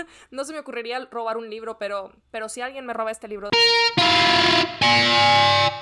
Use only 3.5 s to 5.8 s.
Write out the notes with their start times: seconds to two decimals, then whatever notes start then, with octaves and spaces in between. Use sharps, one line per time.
3.53 A#4
3.98 E4 F4
4.82 D5 G#5